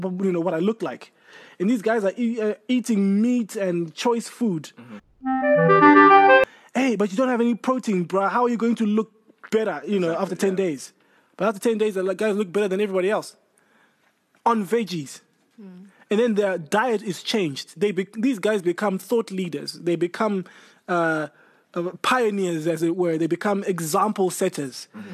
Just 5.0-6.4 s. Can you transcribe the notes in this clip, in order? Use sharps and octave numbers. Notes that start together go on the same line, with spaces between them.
C4
D5
E3
G4
D4
G4
G5
C5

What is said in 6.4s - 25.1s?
Hey, but you don't have any protein, bro. How are you going to look better, you know, after 10 days? But after 10 days, the guys look better than everybody else on veggies. And then their diet is changed. They be- these guys become thought leaders. They become uh, uh, pioneers, as it were. They become example setters.